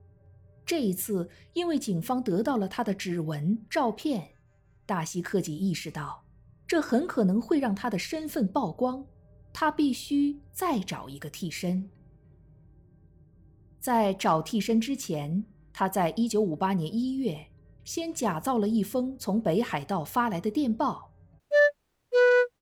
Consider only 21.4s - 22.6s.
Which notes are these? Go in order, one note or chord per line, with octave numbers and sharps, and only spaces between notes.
D5
B4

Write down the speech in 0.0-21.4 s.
这一次，因为警方得到了他的指纹、照片，大西克己意识到。这很可能会让他的身份曝光，他必须再找一个替身。在找替身之前，他在一九五八年一月先假造了一封从北海道发来的电报